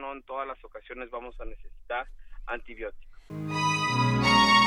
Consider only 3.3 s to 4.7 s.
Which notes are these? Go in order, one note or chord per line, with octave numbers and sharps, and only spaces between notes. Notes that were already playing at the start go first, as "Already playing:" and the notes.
Already playing: G#2 D#3 G#3
B5 D#6
B1 B2 G#3 C#4
A#5 C#6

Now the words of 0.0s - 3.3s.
no en todas las ocasiones vamos a necesitar antibióticos.